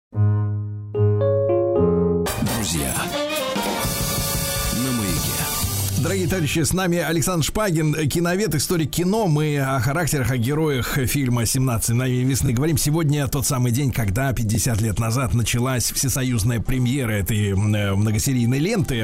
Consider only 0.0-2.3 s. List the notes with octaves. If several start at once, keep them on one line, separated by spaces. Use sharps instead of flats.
G#2
G#2 G#4
C#5
F4
F2 G#4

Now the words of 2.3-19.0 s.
друзья. Дорогие товарищи, с нами Александр Шпагин, киновед, историк кино. Мы о характерах, о героях фильма «17 мгновений весны» говорим. Сегодня тот самый день, когда 50 лет назад началась всесоюзная премьера этой э, многосерийной ленты.